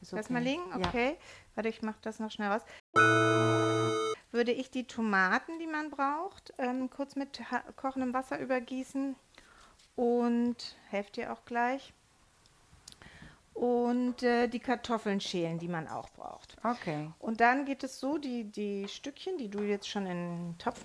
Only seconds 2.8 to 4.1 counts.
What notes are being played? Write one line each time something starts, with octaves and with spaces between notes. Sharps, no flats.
A#2 E4 A4 D#6 E6 F#6 D#7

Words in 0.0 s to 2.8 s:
Ist lass okay. mal liegen, Ja. okay. Warte, ich mache das noch schnell raus.